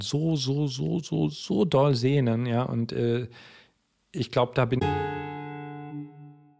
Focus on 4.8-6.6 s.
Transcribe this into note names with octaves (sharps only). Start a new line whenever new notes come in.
D3 G#4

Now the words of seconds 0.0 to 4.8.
so, so, so, so, so doll sehnen, ja, und äh, ich glaube, da bin